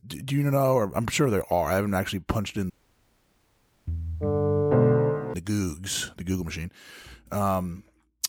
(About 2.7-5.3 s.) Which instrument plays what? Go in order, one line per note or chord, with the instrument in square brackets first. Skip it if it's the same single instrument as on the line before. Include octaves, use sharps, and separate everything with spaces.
[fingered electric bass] E2
[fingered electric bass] G2 [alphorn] D3
[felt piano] B1 C5 [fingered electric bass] B2 G#3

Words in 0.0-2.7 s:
Do do you know? Or I'm sure there are. I haven't actually punched in